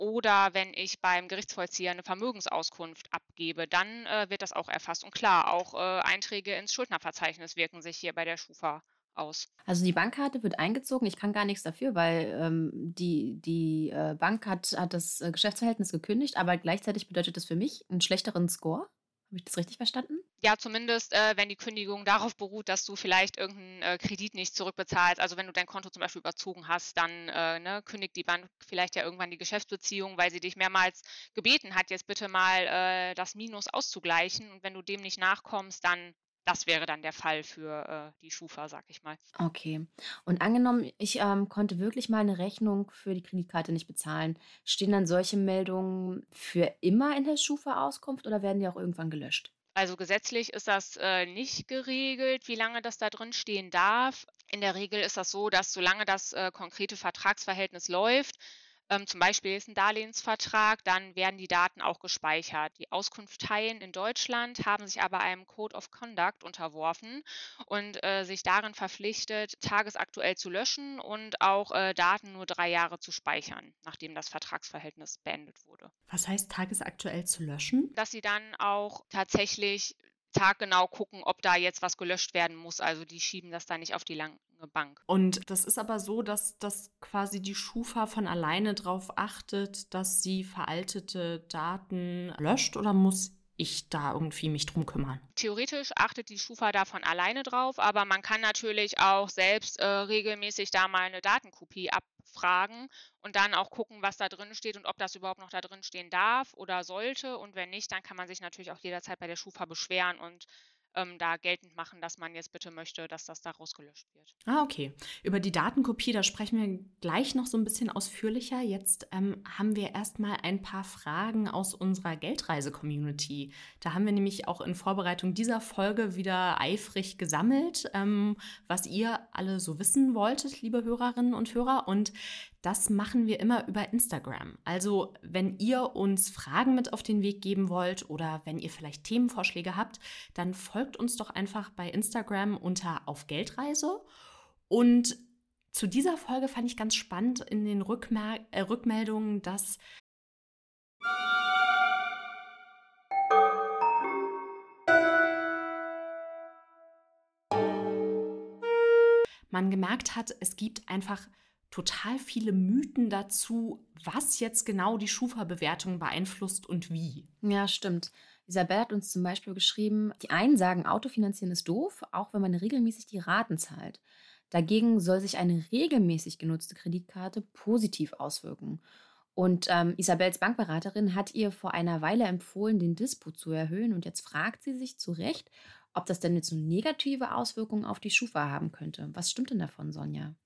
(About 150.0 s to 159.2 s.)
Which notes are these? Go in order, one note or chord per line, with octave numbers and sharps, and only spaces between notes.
F#5 D6 F6
G5
A4 C#5 G5 D6 D#6
A#5
C#4 G4
E4 F#5
G3 D#4 A4 G#5
A#4